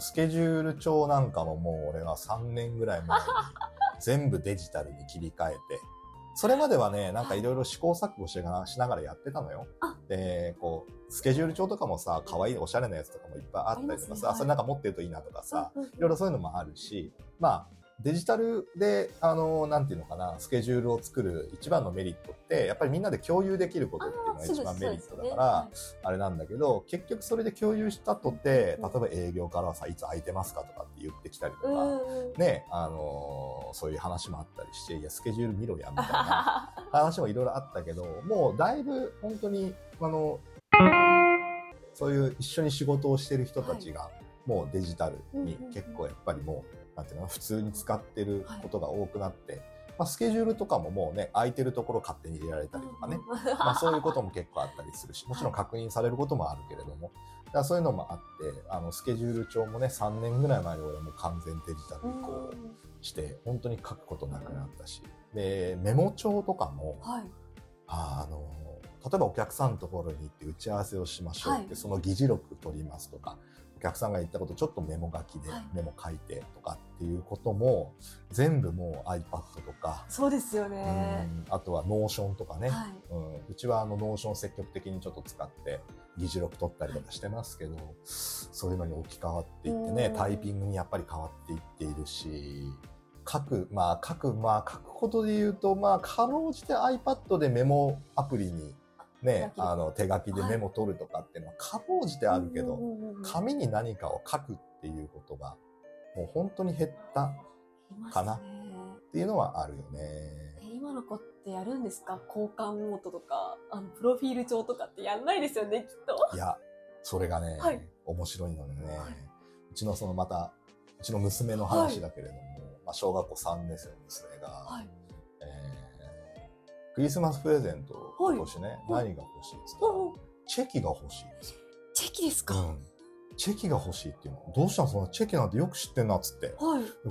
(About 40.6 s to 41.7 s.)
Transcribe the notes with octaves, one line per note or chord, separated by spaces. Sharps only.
G#4
F#3
D#4
F4